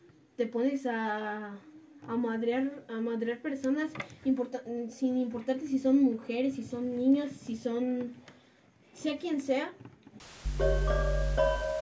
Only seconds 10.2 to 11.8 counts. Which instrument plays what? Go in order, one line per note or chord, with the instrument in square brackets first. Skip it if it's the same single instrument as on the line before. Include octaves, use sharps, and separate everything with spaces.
[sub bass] G1
[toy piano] G4 C#5 D#5
D5 D6
C#5 D#5 B5